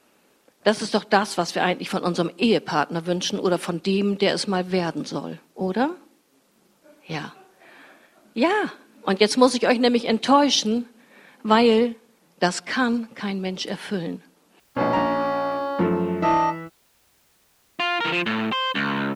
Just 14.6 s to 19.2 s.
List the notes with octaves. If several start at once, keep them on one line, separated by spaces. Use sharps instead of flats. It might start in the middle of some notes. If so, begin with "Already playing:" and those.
A#1 B2 C#4
A#1 A#5
F#2 F3 A3
E3 D4 D#5 E5
F4
E3 A#4
F3
A2
C5
C#2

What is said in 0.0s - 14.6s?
Das ist doch das, was wir eigentlich von unserem Ehepartner wünschen oder von dem, der es mal werden soll, oder? Ja. Ja. Und jetzt muss ich euch nämlich enttäuschen, weil das kann kein Mensch erfüllen.